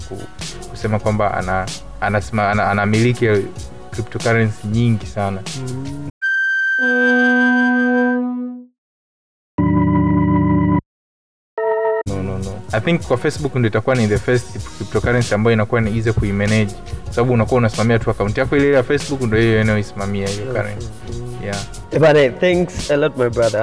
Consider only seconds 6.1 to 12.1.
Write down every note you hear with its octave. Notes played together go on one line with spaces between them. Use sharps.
G6
B3
E2 A2 D#3 F#3 D4 B5
A4 E5 A#5